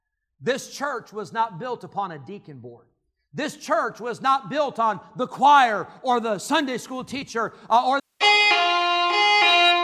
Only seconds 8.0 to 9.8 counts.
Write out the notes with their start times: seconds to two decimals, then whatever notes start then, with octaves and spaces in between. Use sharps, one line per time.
8.21 G#4
8.51 F4
9.11 G#4
9.41 F4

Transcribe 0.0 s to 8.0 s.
This church was not built upon a deacon board. This church was not built on the choir or the Sunday school teacher uh, or